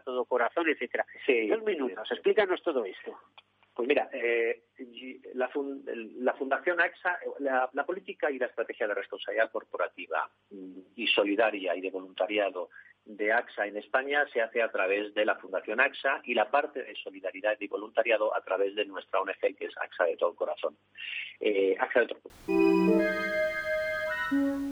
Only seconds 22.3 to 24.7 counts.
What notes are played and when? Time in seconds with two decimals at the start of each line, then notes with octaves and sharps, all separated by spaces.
22.47 F#3 E4 G4 B5 D#7
22.87 G3 E4 F4 A4 D#5
22.99 D#5 G6 G#6 C7
24.07 B5 E6 F#6 A#6
24.31 C#4